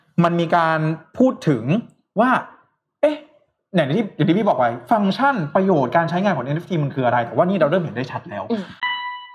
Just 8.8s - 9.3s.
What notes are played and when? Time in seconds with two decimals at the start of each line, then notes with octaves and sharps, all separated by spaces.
8.83 B5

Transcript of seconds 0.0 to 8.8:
มันมีการพูดถึงว่าเอ๊ะ อย่างที่อย่างที่พี่บอกไปฟังก์ชันประโยชน์การใช้งานของ NFT มันคืออะไร แต่ว่านี่เราเริ่มเห็นได้ชัดแล้วอืม